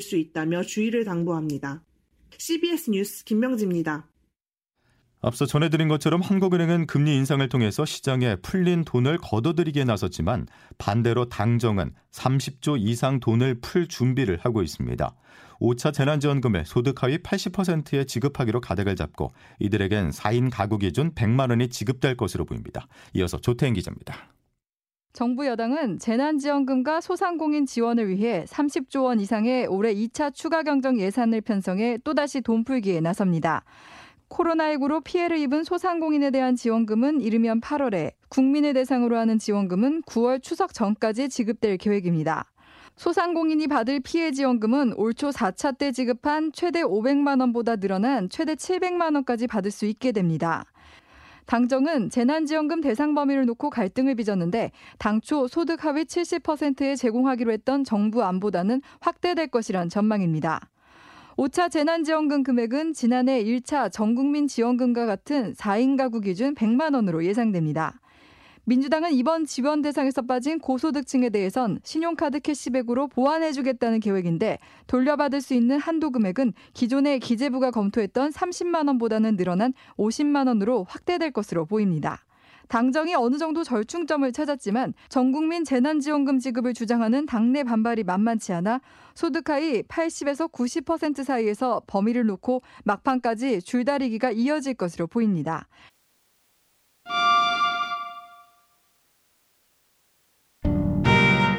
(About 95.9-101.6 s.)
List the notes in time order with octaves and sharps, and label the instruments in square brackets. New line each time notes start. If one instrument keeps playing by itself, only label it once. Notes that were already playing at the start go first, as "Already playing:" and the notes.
[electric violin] F5 D6
[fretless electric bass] D#1 F#2 D4
[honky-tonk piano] C#2 [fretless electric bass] A#2 F#3 G3 [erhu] A#4